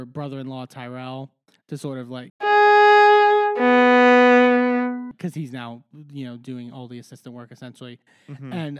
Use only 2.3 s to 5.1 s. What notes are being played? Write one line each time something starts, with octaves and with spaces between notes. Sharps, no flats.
G#4
B3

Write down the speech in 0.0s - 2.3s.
brother in law Tyrell to sort of like